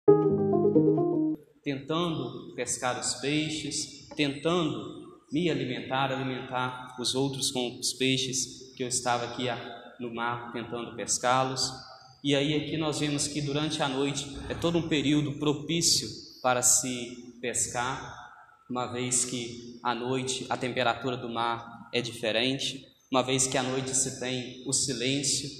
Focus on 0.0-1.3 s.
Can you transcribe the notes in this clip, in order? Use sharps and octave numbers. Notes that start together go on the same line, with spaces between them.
D#3 G#4
G4
G#2
G4
D#3 F4
G#4
D#3 A#4
G#4
D#3 F4
D#4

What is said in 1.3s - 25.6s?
tentando pescar os peixes, tentando me alimentar, alimentar os outros com os peixes que eu estava aqui a no mar tentando pescá-los. E aí aqui nós vemos que durante a noite é todo um período propício para se pescar, uma vez que à noite a temperatura do mar é diferente, uma vez que à noite se tem o silêncio.